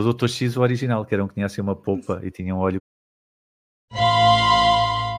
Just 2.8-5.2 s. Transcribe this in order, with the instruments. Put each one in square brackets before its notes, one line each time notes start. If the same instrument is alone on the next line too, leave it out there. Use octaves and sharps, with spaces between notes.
[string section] A1 F5 B5 C6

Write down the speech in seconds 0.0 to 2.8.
O Dr. X, o original, que era um que tinha assim uma polpa e tinha um olho